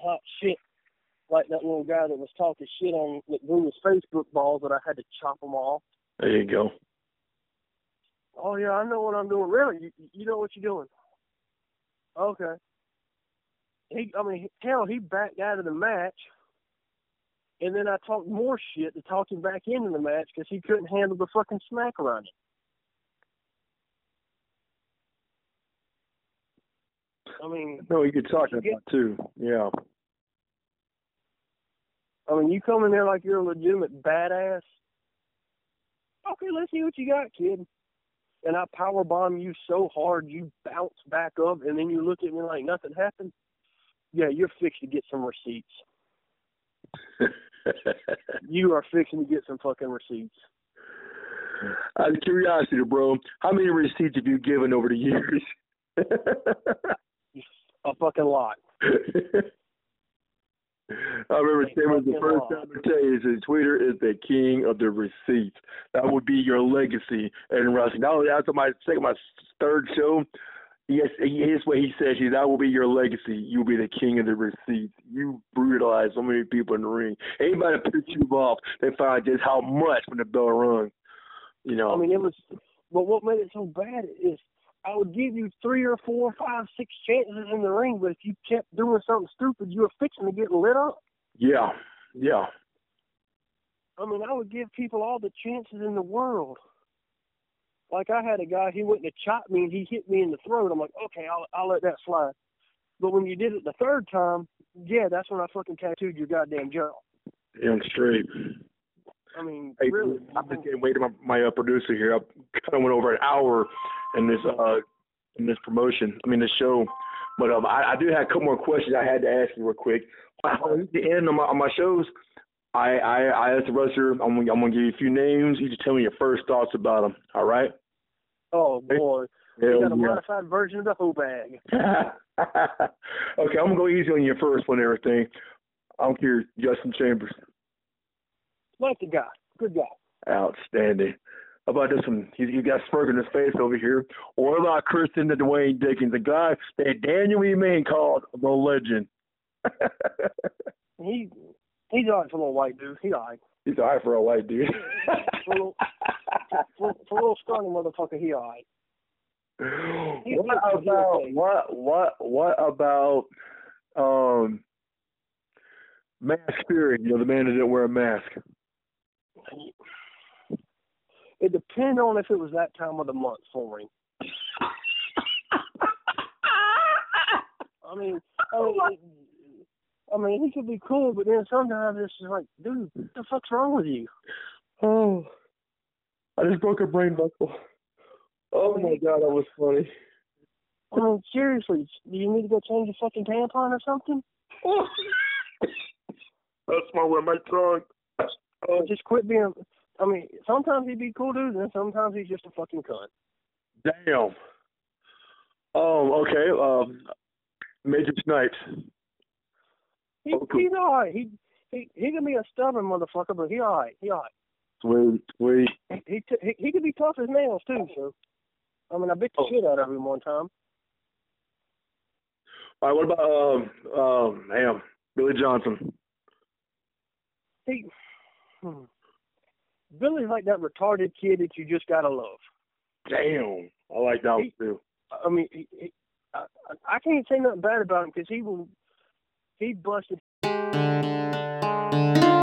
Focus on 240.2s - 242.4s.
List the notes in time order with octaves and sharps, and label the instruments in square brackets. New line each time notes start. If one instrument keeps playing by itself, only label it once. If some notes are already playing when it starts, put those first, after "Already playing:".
[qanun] G#3 G4
D3
D3
D4
G#3
D3
D#4
D3 F4